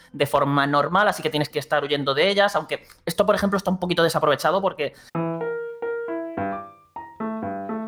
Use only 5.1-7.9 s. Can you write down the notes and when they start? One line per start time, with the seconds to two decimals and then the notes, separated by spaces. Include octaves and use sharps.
5.15 E3
5.41 A#4
5.82 A#4
6.08 E4
6.37 G2
6.52 D6
6.96 A#5
7.20 A3
7.42 G2
7.69 A3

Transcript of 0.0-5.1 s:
de forma normal, así que tienes que estar huyendo de ellas. Aunque esto, por ejemplo, está un poquito desaprovechado porque